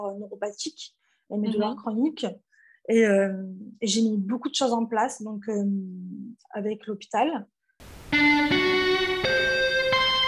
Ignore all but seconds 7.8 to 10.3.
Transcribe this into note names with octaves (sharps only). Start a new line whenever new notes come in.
D4
F#4
C5
C6